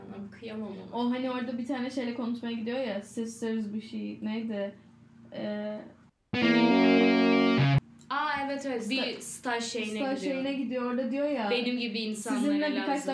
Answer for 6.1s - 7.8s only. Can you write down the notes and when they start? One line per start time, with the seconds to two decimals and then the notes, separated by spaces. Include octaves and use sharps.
6.35 B3
6.42 E2 A#3
6.71 F#2
7.00 F#2
7.58 C#3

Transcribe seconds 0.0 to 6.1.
Abi kıyamam ona. O hani orada bir tane şeyle konuşmaya gidiyor ya. Sisters bir şey neydi? Ee,